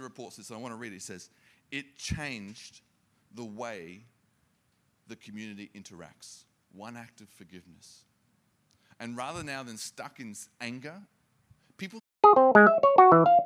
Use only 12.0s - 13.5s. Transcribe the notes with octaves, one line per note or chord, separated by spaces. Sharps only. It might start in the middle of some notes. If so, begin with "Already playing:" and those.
G#4
C4
G#3
E5
C#5
F#4
E3
F5